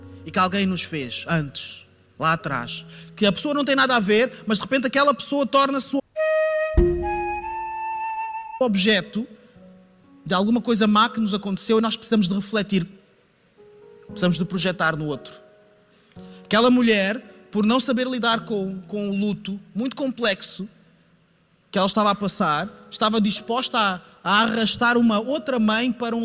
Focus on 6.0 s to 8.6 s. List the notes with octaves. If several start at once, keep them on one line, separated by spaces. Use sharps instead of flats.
D#5
F4
G#5
A5